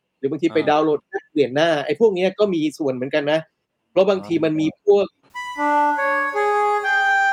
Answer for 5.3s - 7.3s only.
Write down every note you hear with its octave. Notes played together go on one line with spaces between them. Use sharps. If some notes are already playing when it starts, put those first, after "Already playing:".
B5
D4
C#5
G#4
G5